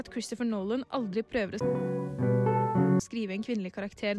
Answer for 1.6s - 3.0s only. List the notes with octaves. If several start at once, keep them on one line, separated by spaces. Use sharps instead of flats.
C#2 C#3 F#3 B3 B4
B4
B2 G3 B3
A4
C#3 F#3